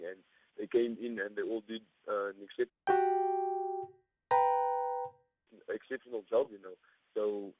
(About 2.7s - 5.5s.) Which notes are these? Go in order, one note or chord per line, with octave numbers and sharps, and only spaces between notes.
F#4 G4 G5
B4 G5 A#5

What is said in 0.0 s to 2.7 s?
and they came in and they all did uh, an